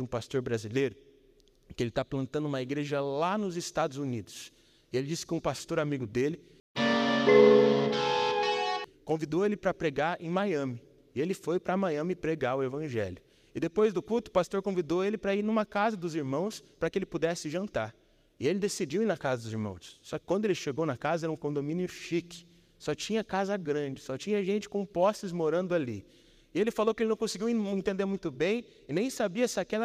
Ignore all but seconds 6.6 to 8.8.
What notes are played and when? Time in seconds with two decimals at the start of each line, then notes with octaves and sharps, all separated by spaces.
6.78 C#2 C#3 A#3 D5
7.27 A3 G#4 B4
7.93 A4 C5 G#5
8.43 F#4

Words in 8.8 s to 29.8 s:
convidou ele para pregar em Miami. E ele foi para Miami pregar o evangelho. E depois do culto, o pastor convidou ele para ir numa casa dos irmãos para que ele pudesse jantar. E ele decidiu ir na casa dos irmãos. Só que quando ele chegou na casa, era um condomínio chique. Só tinha casa grande, só tinha gente com posses morando ali. E ele falou que ele não conseguiu entender muito bem e nem sabia se aquela